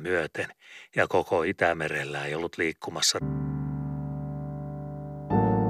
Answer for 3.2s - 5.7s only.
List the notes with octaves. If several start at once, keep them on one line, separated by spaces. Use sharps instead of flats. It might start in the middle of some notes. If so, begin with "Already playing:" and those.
Already playing: D2 C3 G3
A1 A2 F#3 A#3 A5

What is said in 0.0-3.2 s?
myöten ja koko Itämerellä ei ollut liikkumassa